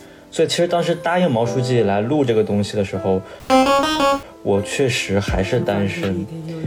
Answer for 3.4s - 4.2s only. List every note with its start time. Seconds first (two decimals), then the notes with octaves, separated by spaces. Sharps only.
3.50 C4
3.66 C#4
3.83 D#4
4.00 C#4